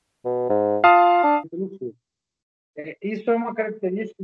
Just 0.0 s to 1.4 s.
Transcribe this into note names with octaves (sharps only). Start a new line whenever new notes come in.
B2
G#2
F4 F5 A5 D#6
D4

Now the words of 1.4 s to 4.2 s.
e pelo fogo. É, isso é uma característica